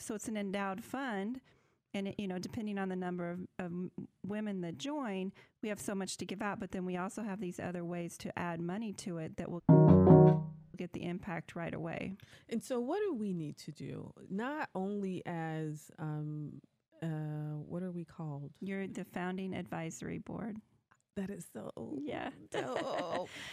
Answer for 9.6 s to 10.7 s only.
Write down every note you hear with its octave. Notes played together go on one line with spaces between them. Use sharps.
D#3 F#3
F#2
D#3 F#3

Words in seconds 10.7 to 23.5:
get the impact right away. And so, what do we need to do? Not only as um, uh, what are we called? You're the founding advisory board. That is so Yeah. dope.